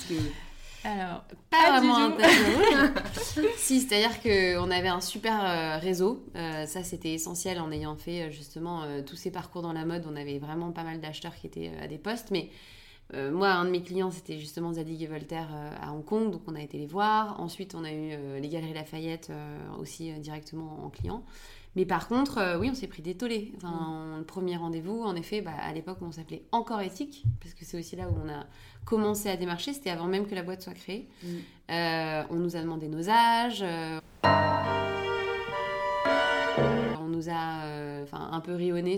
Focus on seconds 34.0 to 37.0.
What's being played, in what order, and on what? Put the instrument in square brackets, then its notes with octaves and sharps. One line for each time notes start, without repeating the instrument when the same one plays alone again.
[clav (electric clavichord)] G2 D3 C4 [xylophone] D#5 E5 A#5
[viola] G4 A#4
[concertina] D5 B5
[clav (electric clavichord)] C#4 [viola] A#4 F#5 [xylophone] E5
[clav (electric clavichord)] C#2 [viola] A#3 A4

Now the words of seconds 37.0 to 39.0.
on nous a enfin un peu rionné